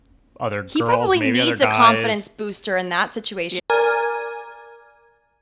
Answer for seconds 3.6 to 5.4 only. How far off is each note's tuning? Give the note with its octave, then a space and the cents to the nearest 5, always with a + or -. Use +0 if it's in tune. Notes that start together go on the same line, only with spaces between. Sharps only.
A#4 +5 D5 +0 G#5 +0